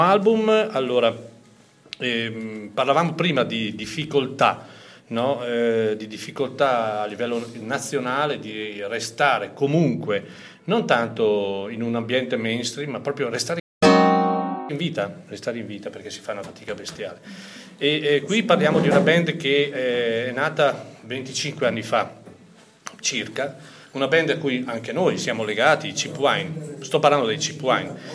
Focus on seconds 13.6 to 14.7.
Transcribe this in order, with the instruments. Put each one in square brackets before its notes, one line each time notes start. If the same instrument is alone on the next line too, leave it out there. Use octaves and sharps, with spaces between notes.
[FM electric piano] F#3 G#3 C#4 [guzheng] C4 D#4 F#4 [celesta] A#4 D#5